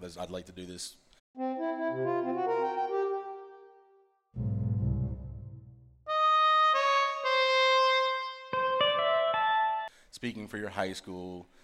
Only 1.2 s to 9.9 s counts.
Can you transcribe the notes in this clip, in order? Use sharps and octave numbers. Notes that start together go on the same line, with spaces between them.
C4
E4
E4
C3
F4
C4
F#4
A#4
G5
G5
G4
B1 G#2
C2
D#5
C#5
C5
C5
D5
E5
A5